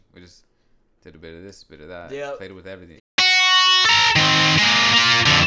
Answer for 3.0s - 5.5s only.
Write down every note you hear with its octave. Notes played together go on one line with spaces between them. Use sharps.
F#4
A4 A#5
D#3 C4
G#3 A#3
A#3 F4
F2 D3